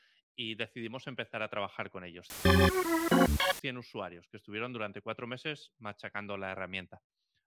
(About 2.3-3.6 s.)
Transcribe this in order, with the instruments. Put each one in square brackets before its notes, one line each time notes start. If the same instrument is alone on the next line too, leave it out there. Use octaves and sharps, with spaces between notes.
[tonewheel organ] F2 F#3 G4 G#5 C6 A6
F#4
E4
F3 A#3 C4 C#4 F#4 B5
D2
C#5 F#5 A#5 C6 C#6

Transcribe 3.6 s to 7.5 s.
100 usuarios que estuvieron durante cuatro meses machacando la herramienta